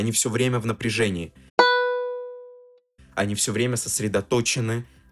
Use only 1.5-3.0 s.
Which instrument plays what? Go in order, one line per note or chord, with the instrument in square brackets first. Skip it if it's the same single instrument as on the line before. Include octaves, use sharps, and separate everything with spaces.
[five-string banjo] B4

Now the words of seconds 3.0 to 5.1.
Они все время сосредоточены